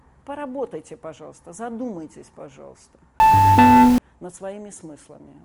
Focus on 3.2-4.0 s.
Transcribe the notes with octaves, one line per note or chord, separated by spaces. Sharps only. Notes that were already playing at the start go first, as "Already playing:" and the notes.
Already playing: A5
G2
B3 A5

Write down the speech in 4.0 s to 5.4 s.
над своими смыслами.